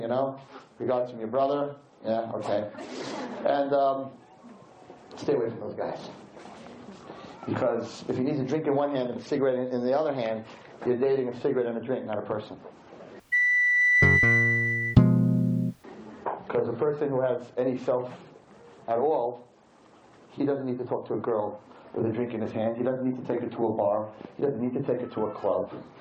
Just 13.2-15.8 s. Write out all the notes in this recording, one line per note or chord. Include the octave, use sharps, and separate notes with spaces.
B6
F#2 C#3
A#2
B2 F3 G#3